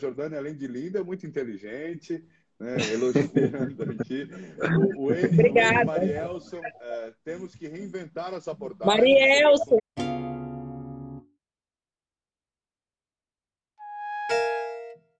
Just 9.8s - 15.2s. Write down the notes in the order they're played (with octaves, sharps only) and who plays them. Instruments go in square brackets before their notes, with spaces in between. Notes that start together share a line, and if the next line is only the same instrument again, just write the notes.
[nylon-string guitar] D2 C#3 B3 F4 A4 F5
[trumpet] G#5
[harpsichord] A#4 E5 F5